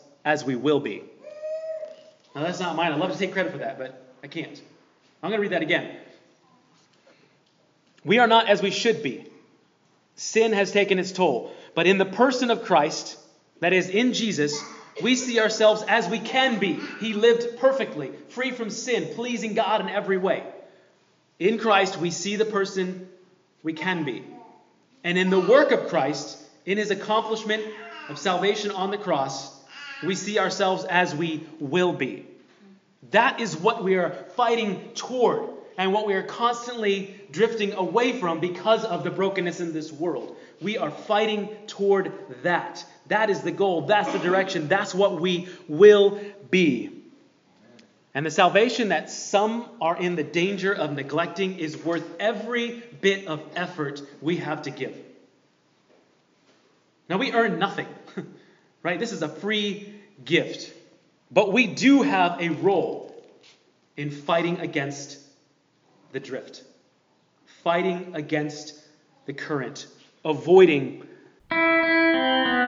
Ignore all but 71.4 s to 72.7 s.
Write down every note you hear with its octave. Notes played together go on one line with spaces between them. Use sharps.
E4
E4
C4
B3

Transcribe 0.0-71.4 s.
as we will be. Now, that's not mine. I'd love to take credit for that, but I can't. I'm going to read that again. We are not as we should be. Sin has taken its toll. But in the person of Christ, that is, in Jesus, we see ourselves as we can be. He lived perfectly, free from sin, pleasing God in every way. In Christ, we see the person we can be. And in the work of Christ, in his accomplishment of salvation on the cross, we see ourselves as we will be. That is what we are fighting toward and what we are constantly drifting away from because of the brokenness in this world. We are fighting toward that. That is the goal. That's the direction. That's what we will be. And the salvation that some are in the danger of neglecting is worth every bit of effort we have to give. Now, we earn nothing, right? This is a free gift. But we do have a role in fighting against the drift, fighting against the current, avoiding